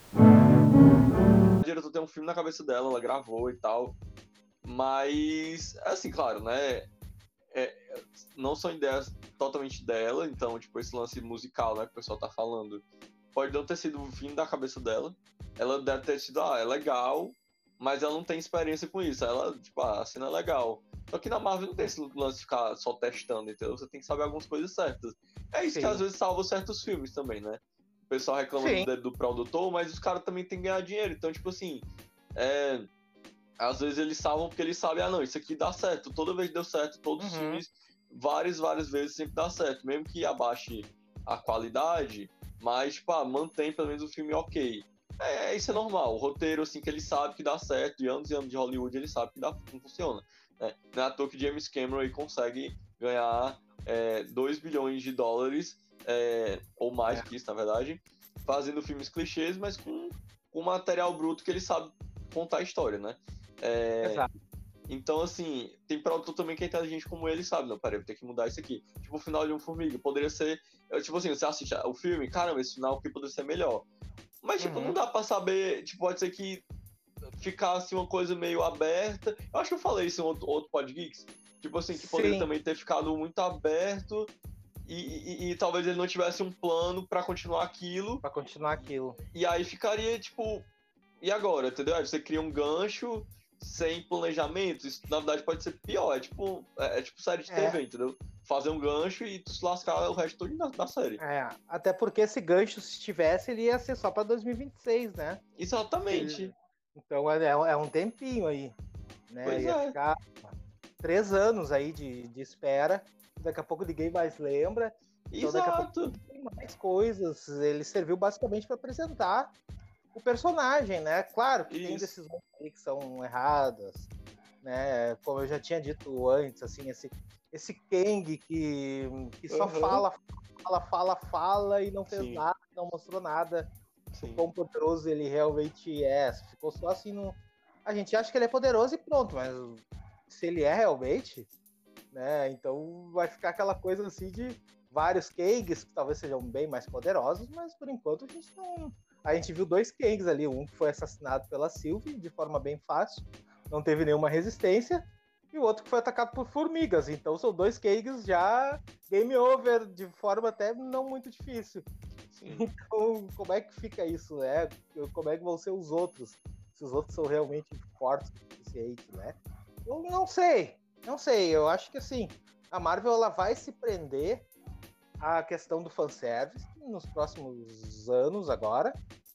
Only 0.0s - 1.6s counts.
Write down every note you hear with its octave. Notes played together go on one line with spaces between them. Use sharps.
G#2 B2 D3 A3
A#1 D#2 C3 C#4
C#2 A2 F#3 G3 A3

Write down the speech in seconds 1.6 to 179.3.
diretora tem um filme na cabeça dela, ela gravou e tal. Mas, assim, claro, né? É, não são ideias totalmente dela, então, tipo, esse lance musical, né, que o pessoal tá falando, pode não ter sido vindo da cabeça dela. Ela deve ter sido, ah, é legal, mas ela não tem experiência com isso. Ela, tipo, ah, a cena é legal. Só que na Marvel não tem esse lance de ficar só testando, entendeu? Você tem que saber algumas coisas certas. É isso Sim. que às vezes salva certos filmes também, né? O pessoal reclama do, do produtor, mas os caras também têm que ganhar dinheiro. Então, tipo assim, é, às vezes eles salvam porque eles sabem, ah, não, isso aqui dá certo. Toda vez deu certo, todos uhum. os filmes, várias, várias vezes sempre dá certo. Mesmo que abaixe a qualidade, mas, tipo, ah, mantém pelo menos o filme ok. É, isso é normal. O roteiro, assim, que ele sabe que dá certo, de anos e anos de Hollywood, ele sabe que dá, não funciona. Né? Não é à toa que James Cameron aí consegue ganhar é, 2 bilhões de dólares, é, ou mais é. que isso, na verdade, fazendo filmes clichês, mas com, com material bruto que ele sabe contar a história, né? É, Exato. Então, assim, tem produtor também que é inteligente como ele sabe, não, peraí, vou ter que mudar isso aqui. Tipo, o final de um Formiga, poderia ser, tipo assim, você assiste o filme, caramba, esse final aqui poderia ser melhor. Mas, tipo, uhum. não dá pra saber, tipo, pode ser que ficasse uma coisa meio aberta. Eu acho que eu falei isso em outro, outro Podgeeks. Tipo assim, que poderia Sim. também ter ficado muito aberto e, e, e, talvez ele não tivesse um plano para continuar aquilo. Para continuar aquilo. E aí ficaria, tipo, e agora, entendeu? Aí você cria um gancho sem planejamento. Isso, na verdade, pode ser pior. É tipo, é, é tipo série de TV, é. entendeu? Fazer um gancho e tu se lascar o resto todo da, da série. É, até porque esse gancho, se tivesse, ele ia ser só pra 2026, né? Exatamente. Ele... Então é, é um tempinho aí. Né? Pois Ia é. ficar três anos aí de, de espera. Daqui a pouco ninguém mais lembra. Então, Exato. tem mais coisas. Ele serviu basicamente para apresentar o personagem, né? Claro que Isso. tem decisões aí que são erradas, né? Como eu já tinha dito antes, assim, esse, esse Kang que, que só uhum. fala, fala, fala, fala e não fez Sim. nada, não mostrou nada. Sim. quão poderoso ele realmente é. Ficou só assim no. A gente acha que ele é poderoso e pronto, mas se ele é realmente, né? Então vai ficar aquela coisa assim de vários Kangs que talvez sejam bem mais poderosos, mas por enquanto a gente não. A gente viu dois Kangs ali, um que foi assassinado pela Sylvie de forma bem fácil, não teve nenhuma resistência, e o outro que foi atacado por formigas. Então são dois Kangs já game over de forma até não muito difícil. Sim. Então, como é que fica isso, né? Como é que vão ser os outros? Se os outros são realmente fortes o suficiente, né? Eu não sei, não sei. Eu acho que assim, a Marvel ela vai se prender à questão do fanservice nos próximos anos agora,